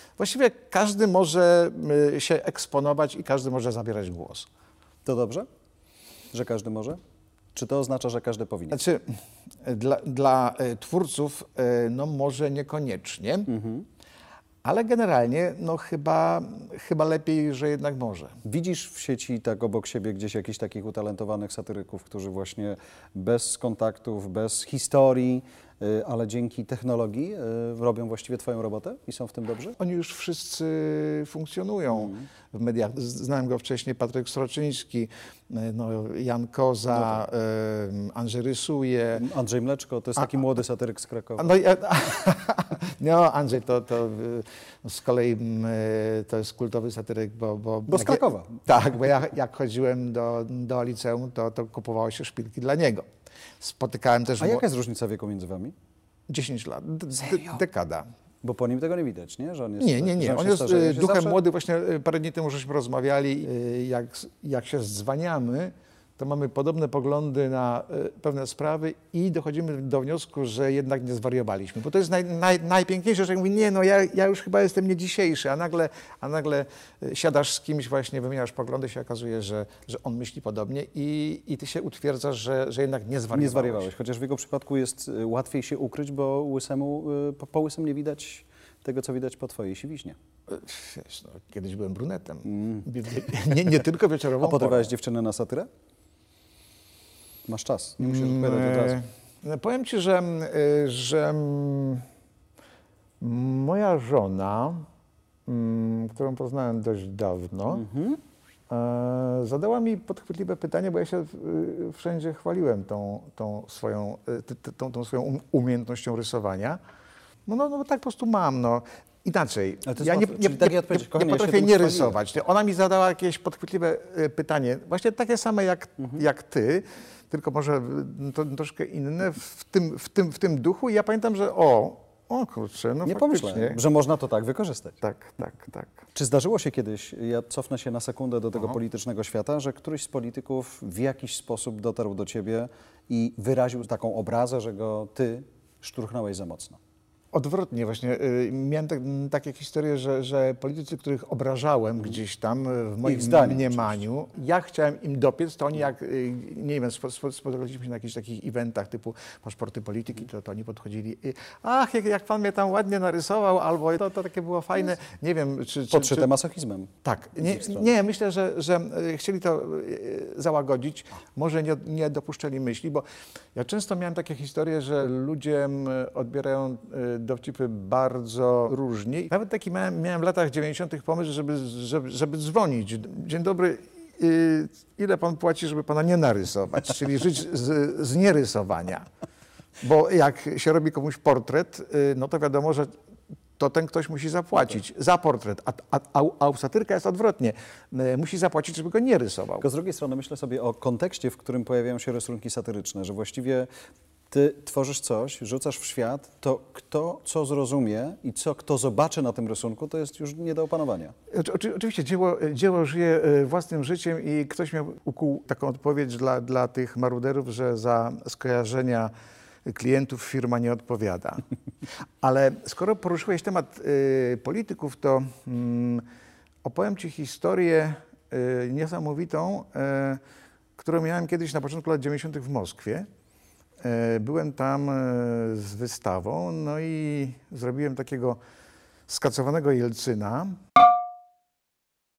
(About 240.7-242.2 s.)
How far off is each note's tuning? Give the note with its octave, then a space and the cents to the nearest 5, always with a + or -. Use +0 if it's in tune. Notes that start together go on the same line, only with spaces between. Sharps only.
F5 +40 D6 +5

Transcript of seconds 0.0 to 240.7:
Właściwie każdy może się eksponować i każdy może zabierać głos. To dobrze, że każdy może? Czy to oznacza, że każdy powinien? Znaczy, dla, dla e, twórców, no może niekoniecznie, ale generalnie, no chyba, chyba lepiej, że jednak może. Widzisz w sieci tak obok siebie gdzieś jakichś takich utalentowanych satyryków, którzy właśnie bez kontaktów, bez historii, ale dzięki technologii y, robią właściwie Twoją robotę i są w tym dobrzy? Oni już wszyscy funkcjonują w mediach. Znałem go wcześniej, Patryk Sroczyński, e, no, Jan Koza, e, Andrzej Rysuje. Andrzej Mleczko to jest taki młody satyryk z Krakowa. A No, i- no Andrzej to, to y, z kolei mm, y, to jest kultowy satyryk, bo... Bo, Bo z Krakowa. Tak, bo ja jak chodziłem do, do liceum, to, to kupowało się szpilki dla niego. Spotykałem też... A jaka jest różnica wieku między Wami? 10 lat, dekada. Bo po nim tego nie widać, nie? Że on jest, Nie, nie, że nie. On jest starzeje. Się duchem zawsze- młody. Właśnie e, parę dni temu żeśmy rozmawiali. e, Jak, jak się zwaniamy, to mamy podobne poglądy na e, pewne sprawy i dochodzimy do wniosku, że jednak nie zwariowaliśmy. Bo to jest naj, naj, najpiękniejsze, że mówi, nie, no ja, ja już chyba jestem nie dzisiejszy, a nagle, a nagle e, siadasz z kimś właśnie, wymieniasz poglądy, się okazuje, że, że on myśli podobnie i, i ty się utwierdzasz, że, że jednak nie zwariowałeś. Nie zwariowałeś, chociaż w jego przypadku jest y, łatwiej się ukryć, bo łysemu, po, po łysym nie widać tego, co widać po twojej siwiźnie. Wiesz, no, kiedyś byłem brunetem. Nie, nie tylko wieczorową A podrywałeś dziewczynę na satyrę? Masz czas, nie musisz odpowiadać od razu. E, Powiem ci, że, e, że mm, moja żona, mm, którą poznałem dość dawno, Mhm. e, zadała mi podchwytliwe pytanie, bo ja się wszędzie chwaliłem tą, tą, swoją, tą, tą swoją um- umiejętnością rysowania. No, no, no tak po prostu mam. No. Inaczej. Ja nie, nie, takiej nie, nie, kochanie, potrafię nie rysować. Ona mi zadała jakieś podchwytliwe e, pytanie, właśnie takie same jak, Mhm. jak ty, tylko może e, to, troszkę inne w tym, w, tym, w tym duchu. I ja pamiętam, że o, o kurczę, no Nie pomyślałem, że można to tak wykorzystać. Tak, tak, tak. Czy zdarzyło się kiedyś, ja cofnę się na sekundę do tego politycznego świata, że któryś z polityków w jakiś sposób dotarł do ciebie i wyraził taką obrazę, że go ty szturchnąłeś za mocno? Odwrotnie właśnie. y, Miałem tak, takie historie, że, że politycy, których obrażałem gdzieś tam y, w moim zdaniem mniemaniu, ja chciałem im dopiec, to oni jak, y, nie wiem, spo- spo- spotykaliśmy się na jakichś takich eventach typu paszporty polityki, to, to oni podchodzili i ach, jak, jak pan mnie tam ładnie narysował, albo to, to takie było fajne. Nie wiem, czy... czy, Podszyte czy masochizmem. tak, nie, nie myślę, że, że chcieli to załagodzić, może nie, nie dopuszczali myśli, bo ja często miałem takie historie, że ludzie odbierają dowcipy bardzo różnie. Nawet taki miałem, miałem w latach 90. pomysł, żeby, żeby, żeby dzwonić. Dzień dobry, y, ile pan płaci, żeby pana nie narysować, czyli żyć z, z nierysowania. Bo jak się robi komuś portret, y, no to wiadomo, że to ten ktoś musi zapłacić za portret, a, a, a, jest odwrotnie. Y, Musi zapłacić, żeby go nie rysował. Tylko z drugiej strony myślę sobie o kontekście, w którym pojawiają się rysunki satyryczne, że właściwie ty tworzysz coś, rzucasz w świat, to kto co zrozumie i co kto zobaczy na tym rysunku, to jest już nie do opanowania. Oczy- oczy- Oczywiście dzieło, dzieło żyje e, własnym życiem i ktoś miał ukuł taką odpowiedź dla, dla tych maruderów, że za skojarzenia klientów firma nie odpowiada. Ale skoro poruszyłeś temat e, polityków, to mm, opowiem Ci historię e, niesamowitą, e, którą miałem kiedyś na początku lat 90. w Moskwie. E, Byłem tam e, z wystawą, no i zrobiłem takiego skacowanego Jelcyna,